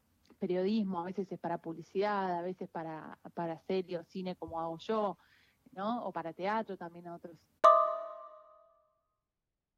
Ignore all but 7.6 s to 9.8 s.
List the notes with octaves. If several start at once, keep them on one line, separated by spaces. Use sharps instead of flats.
D#5 E5 C6 D6 D#6